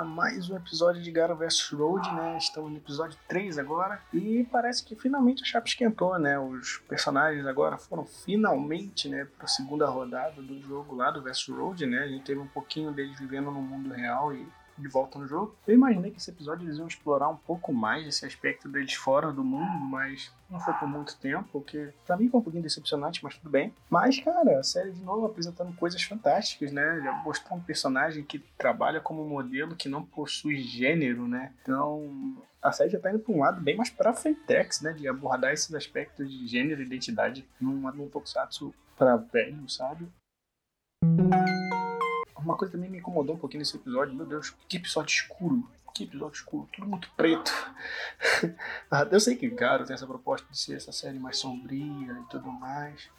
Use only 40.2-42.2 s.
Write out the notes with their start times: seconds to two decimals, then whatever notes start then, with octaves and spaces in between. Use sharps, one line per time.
41.02 E3
41.18 F#3
41.32 F#5
41.47 C7
41.71 A#4
42.01 C6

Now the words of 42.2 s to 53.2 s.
Uma coisa também me incomodou um pouquinho nesse episódio. Meu Deus, que episódio escuro que episódio escuro, tudo muito preto. Eu sei que Garo tem essa proposta de ser essa série mais sombria e tudo mais.